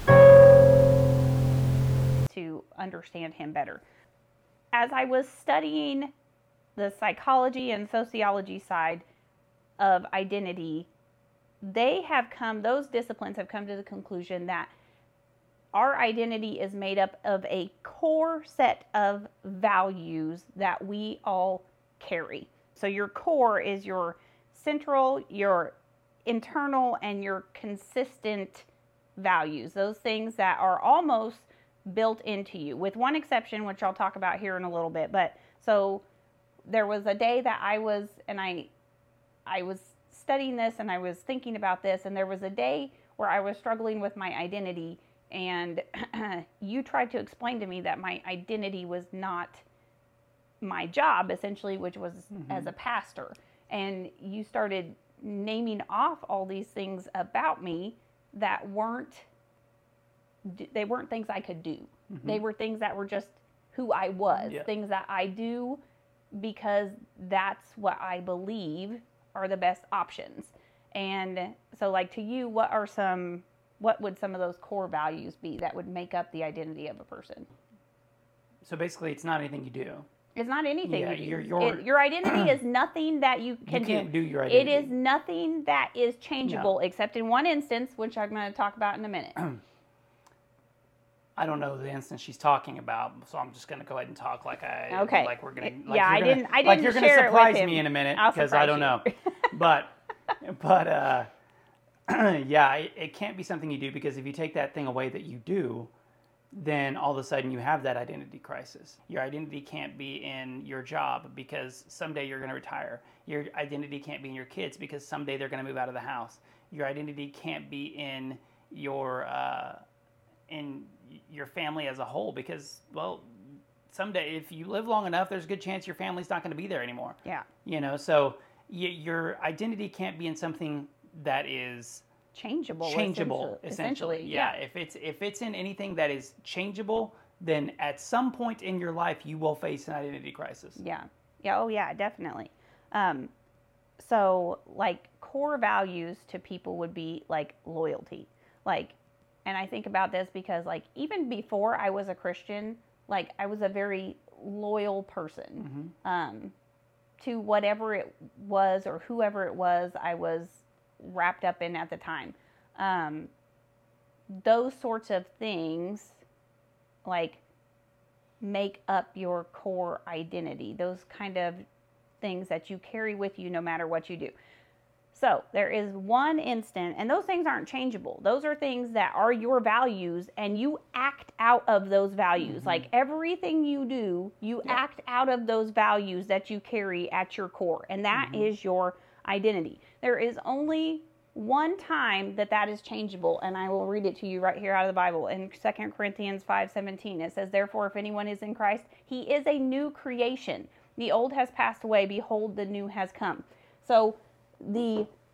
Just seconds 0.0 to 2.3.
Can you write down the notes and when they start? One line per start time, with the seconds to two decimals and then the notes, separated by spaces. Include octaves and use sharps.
0.07 F1 C3 B4 C#5 G#6